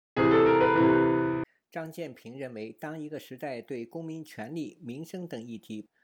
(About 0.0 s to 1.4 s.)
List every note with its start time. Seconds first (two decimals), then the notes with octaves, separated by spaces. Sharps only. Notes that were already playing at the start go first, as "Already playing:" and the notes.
0.16 C3 E3 G#4
0.31 A4
0.46 A#4
0.60 B4
0.75 C3 E3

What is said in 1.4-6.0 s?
张建平认为，当一个时代对公民权利、民生等议题。